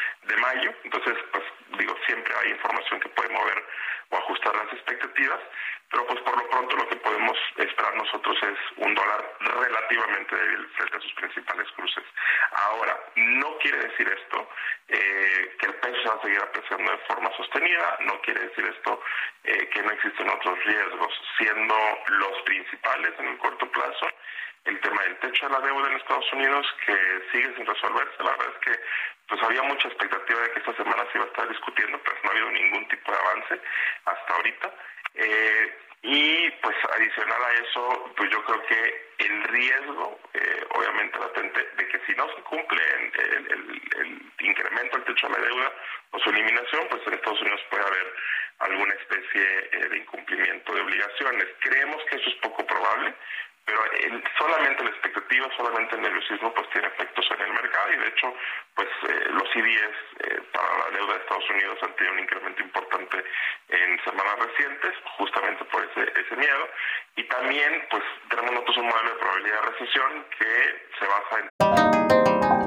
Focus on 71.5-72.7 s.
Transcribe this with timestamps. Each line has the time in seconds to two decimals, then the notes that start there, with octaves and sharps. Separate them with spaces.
71.60 G3 D#5
71.71 F5
71.77 D#4
71.84 D#5
71.93 G#4
72.09 C4 D#5
72.26 G3
72.41 D#4 G#5
72.51 G5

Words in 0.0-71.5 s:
de mayo. Entonces, pues digo, siempre hay información que puede mover o ajustar las expectativas. Pero pues por lo pronto lo que podemos esperar nosotros es un dólar relativamente débil frente a sus principales cruces. Ahora, no quiere decir esto eh, que el peso se va a seguir apreciando de forma sostenida, no quiere decir esto eh, que no existen otros riesgos, siendo los principales en el corto plazo el tema del techo de la deuda en Estados Unidos que sigue sin resolverse. La verdad es que pues había mucha expectativa de que esta semana se iba a estar discutiendo, pero no ha habido ningún tipo de avance hasta ahorita. Eh, y pues adicional a eso, pues yo creo que el riesgo, eh, obviamente latente, de que si no se cumple el, incremento del techo de la deuda o su eliminación, pues en Estados Unidos puede haber alguna especie eh, de incumplimiento de obligaciones. Creemos que eso es poco probable, pero solamente la expectativa, solamente el nerviosismo, pues tiene efectos en el mercado y de hecho, pues eh, los CDS eh, para la deuda de Estados Unidos han tenido un incremento importante en semanas recientes, justamente por ese, ese miedo. Y también, pues tenemos nosotros un modelo de probabilidad de recesión que se basa en